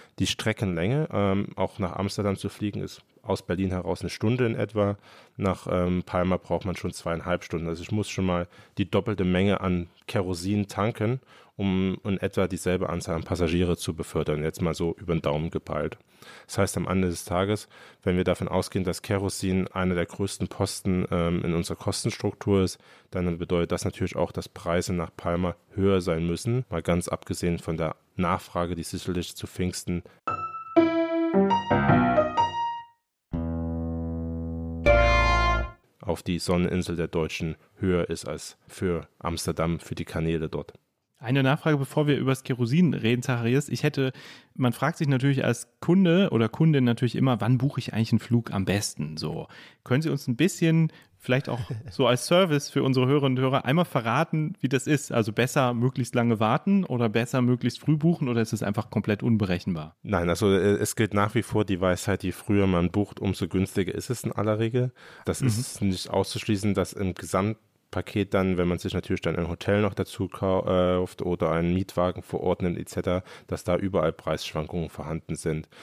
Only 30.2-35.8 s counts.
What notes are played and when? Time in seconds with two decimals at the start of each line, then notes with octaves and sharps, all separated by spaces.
30.27 E6
30.76 E4
31.34 G3
31.50 A#5
31.71 C#2
31.88 B1
32.17 D#5
32.37 A#5
33.33 E2
34.86 A1 F4 D5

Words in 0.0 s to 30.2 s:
Die Streckenlänge, ähm, auch nach Amsterdam zu fliegen, ist aus Berlin heraus eine Stunde in etwa. Nach ähm, Palma braucht man schon zweieinhalb Stunden. Also ich muss schon mal die doppelte Menge an Kerosin tanken, um in etwa dieselbe Anzahl an Passagiere zu befördern. Jetzt mal so über den Daumen gepeilt. Das heißt, am Ende des Tages, wenn wir davon ausgehen, dass Kerosin einer der größten Posten ähm, in unserer Kostenstruktur ist, dann bedeutet das natürlich auch, dass Preise nach Palma höher sein müssen. Mal ganz abgesehen von der Nachfrage, die sicherlich zu Pfingsten